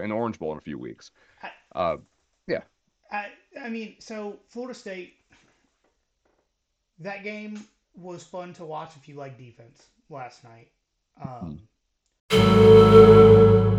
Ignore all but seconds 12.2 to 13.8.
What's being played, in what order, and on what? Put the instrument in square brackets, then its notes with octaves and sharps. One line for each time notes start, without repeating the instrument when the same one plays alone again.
[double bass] G#1 F#3 [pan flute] A4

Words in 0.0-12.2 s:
in the Orange Bowl in a few weeks. Uh, I I mean, so Florida State, that game was fun to watch if you like defense last night. Um,